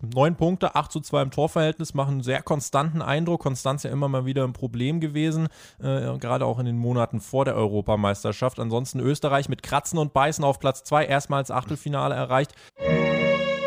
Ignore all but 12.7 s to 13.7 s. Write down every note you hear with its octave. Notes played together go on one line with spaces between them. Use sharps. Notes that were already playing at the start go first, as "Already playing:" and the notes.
D#2 D#3 F#3 C#5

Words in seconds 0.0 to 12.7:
Neun Punkte, 8 zu 2 im Torverhältnis, machen einen sehr konstanten Eindruck. Konstanz ja immer mal wieder ein Problem gewesen, äh, gerade auch in den Monaten vor der Europameisterschaft. Ansonsten Österreich mit Kratzen und Beißen auf Platz 2 erstmals Achtelfinale erreicht